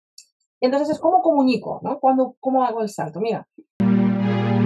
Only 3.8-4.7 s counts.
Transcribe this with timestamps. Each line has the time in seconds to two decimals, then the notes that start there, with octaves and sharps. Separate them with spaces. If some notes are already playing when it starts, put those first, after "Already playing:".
Already playing: A#2 G3
4.17 A#2 G3 G#4